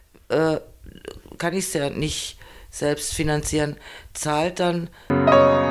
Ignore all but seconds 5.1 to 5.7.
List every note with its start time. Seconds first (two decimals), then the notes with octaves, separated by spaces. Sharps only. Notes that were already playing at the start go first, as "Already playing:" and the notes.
Already playing: F#2 C#3 F#3 B3
5.27 D#5
5.32 C#5